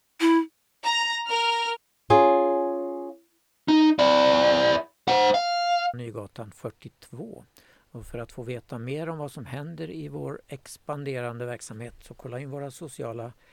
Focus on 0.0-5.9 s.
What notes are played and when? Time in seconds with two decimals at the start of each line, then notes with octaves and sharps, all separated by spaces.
0.21 E4
0.84 A#5
1.29 A#4 F6
2.10 C#4 F4 G#4
3.68 D#4
3.99 E4 D5
5.08 C5 F#5
5.34 F5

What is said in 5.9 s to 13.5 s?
Nygatan 42. Och för att få veta mer om vad som händer i vår expanderande verksamhet så kolla in våra sociala